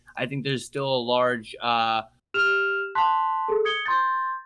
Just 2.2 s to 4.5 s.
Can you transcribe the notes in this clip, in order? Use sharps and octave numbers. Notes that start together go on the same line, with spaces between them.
G4 F6 E7 F7
A5 C6 F#6 B6
G#4 A4
D#6 G#6 C#7 G7
C6 G6 A6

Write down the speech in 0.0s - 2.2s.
I think there's still a large uh,